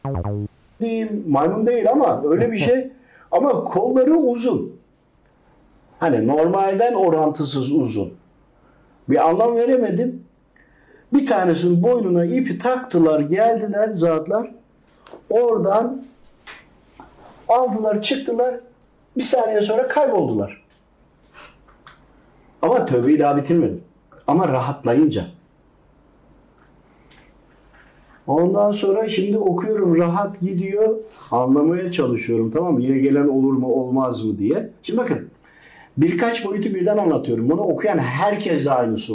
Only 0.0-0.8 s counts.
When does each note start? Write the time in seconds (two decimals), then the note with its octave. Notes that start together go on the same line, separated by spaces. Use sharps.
0.05 C#3
0.15 F2
0.24 G#2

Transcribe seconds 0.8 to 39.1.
diyeyim maymun değil ama öyle bir şey ama kolları uzun. Hani normalden orantısız uzun. Bir anlam veremedim. Bir tanesinin boynuna ipi taktılar, geldiler zatlar. Oradan aldılar, çıktılar. Bir saniye sonra kayboldular. Ama tövbeyi daha bitirmedim. Ama rahatlayınca. Ondan sonra şimdi okuyorum rahat gidiyor. Anlamaya çalışıyorum tamam mı? Yine gelen olur mu olmaz mı diye. Şimdi bakın birkaç boyutu birden anlatıyorum. Bunu okuyan herkes de aynısı